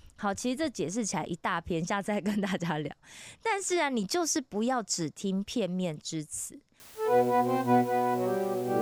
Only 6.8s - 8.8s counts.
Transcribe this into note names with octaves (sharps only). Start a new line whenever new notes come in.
A4
B2 B3 B4
B3 B4
B2
C4 C5
B2
B3 B4
B2 B3 B4
F#3 F#4
G3 G4
B2
A2 G3 G4